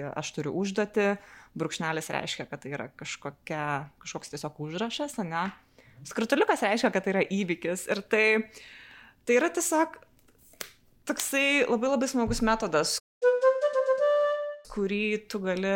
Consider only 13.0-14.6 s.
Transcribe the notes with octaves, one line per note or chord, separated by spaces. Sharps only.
B4
C5
D5
C5
C5
D5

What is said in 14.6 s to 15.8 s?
kurį tu gali